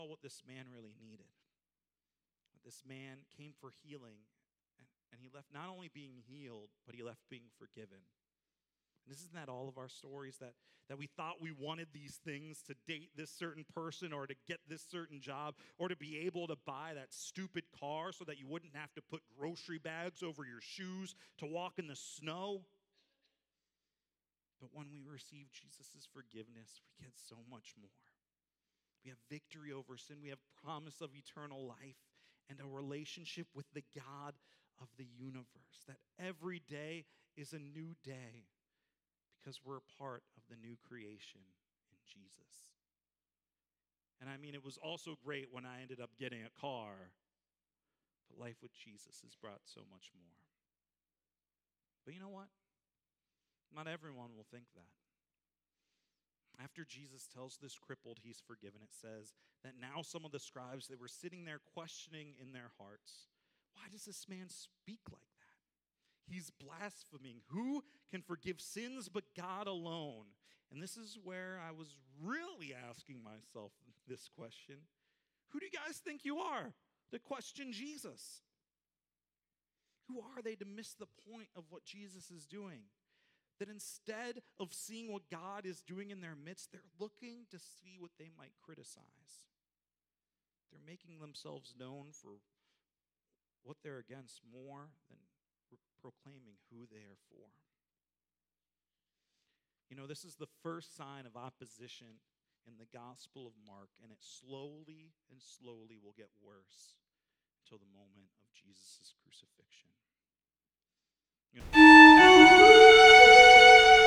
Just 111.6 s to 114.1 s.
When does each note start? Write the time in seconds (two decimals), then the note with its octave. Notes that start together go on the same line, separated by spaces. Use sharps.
111.75 D#4 A5
112.20 F#4 F#5
112.37 D#4
112.44 E4
112.51 F#4
112.59 G#4
112.66 A4
113.19 B4
113.28 A4
113.35 B4
113.57 A4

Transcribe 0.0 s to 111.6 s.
what this man really needed. This man came for healing and he left not only being healed, but he left being forgiven. And isn't that all of our stories that, that we thought we wanted these things to date this certain person or to get this certain job or to be able to buy that stupid car so that you wouldn't have to put grocery bags over your shoes to walk in the snow? But when we receive Jesus' forgiveness, we get so much more. We have victory over sin, we have promise of eternal life, and a relationship with the God of the universe. That every day is a new day because we're a part of the new creation in Jesus. And I mean, it was also great when I ended up getting a car, but life with Jesus has brought so much more. But you know what? Not everyone will think that. After Jesus tells this crippled he's forgiven, it says that now some of the scribes, they were sitting there questioning in their hearts, why does this man speak like that? He's blaspheming. Who can forgive sins but God alone? And this is where I was really asking myself this question Who do you guys think you are to question Jesus? Who are they to miss the point of what Jesus is doing? That instead of seeing what God is doing in their midst, they're looking to see what they might criticize. They're making themselves known for what they're against more than proclaiming who they are for. You know, this is the first sign of opposition in the Gospel of Mark, and it slowly and slowly will get worse until the moment of Jesus' crucifixion. You